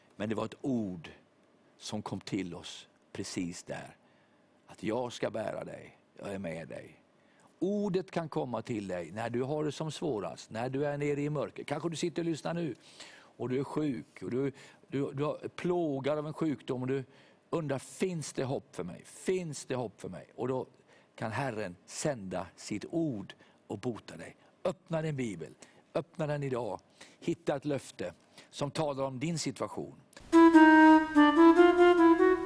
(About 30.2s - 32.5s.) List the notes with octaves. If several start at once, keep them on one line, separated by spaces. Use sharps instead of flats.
E4
D#4
D4
E4
F4
F4
E4
F#4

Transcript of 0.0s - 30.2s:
men det var ett ord som kom till oss precis där. Att jag ska bära dig, jag är med dig. Ordet kan komma till dig när du har det som svårast, när du är nere i mörker. Kanske du sitter och lyssnar nu och du är sjuk, och du, du, du är plågad av en sjukdom och du undrar, finns det hopp för mig? Finns det hopp för mig? Och då kan Herren sända sitt ord och bota dig. Öppna din bibel, öppna den idag. Hitta ett löfte som talar om din situation.